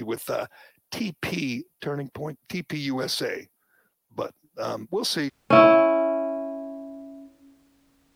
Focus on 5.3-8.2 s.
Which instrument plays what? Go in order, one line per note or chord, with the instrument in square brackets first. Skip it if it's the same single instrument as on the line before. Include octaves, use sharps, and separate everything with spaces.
[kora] C#4 E4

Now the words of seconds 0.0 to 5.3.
with uh, TP Turning Point, TP USA. But um, we'll see.